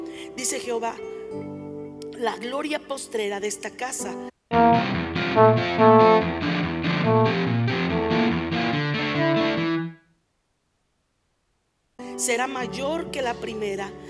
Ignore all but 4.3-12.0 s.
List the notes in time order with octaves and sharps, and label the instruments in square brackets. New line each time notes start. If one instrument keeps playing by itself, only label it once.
[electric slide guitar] E2 [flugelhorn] A#3
[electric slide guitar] C3 G3 C4 F4
E2
C3 G3 C4 F4
[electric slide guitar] A#2 [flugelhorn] A3
[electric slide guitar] F3 C4 F4
[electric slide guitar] A#2 [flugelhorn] A3
[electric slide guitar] F3 C4 F4
E2
D3 F3 A3 D4
E2
D3 F3 A3 D4
[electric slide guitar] A#2 [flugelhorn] A3
[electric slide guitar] F3 C4 G4
A#2
F3 C4 G4
[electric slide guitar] E2 [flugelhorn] A3
[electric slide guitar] E3 A#3 F4
E2
E3 A#3 F4
D3
A3 D4
[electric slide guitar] D3 [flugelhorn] E4
[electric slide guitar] A3 D4
E3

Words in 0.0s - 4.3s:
Dice Jehová, la gloria postrera de esta casa